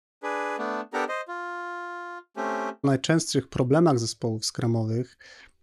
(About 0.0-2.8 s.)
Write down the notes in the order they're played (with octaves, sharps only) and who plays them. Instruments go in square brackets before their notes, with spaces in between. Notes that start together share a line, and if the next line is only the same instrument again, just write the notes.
[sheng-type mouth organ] D4 G#4 B4
A3 B3 D4
B3 D4 G4 A4 A#4 A#5
C5 D#5
F4
A3 C4 C#4 G4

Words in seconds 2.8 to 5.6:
najczęstszych problemach zespołów skramowych.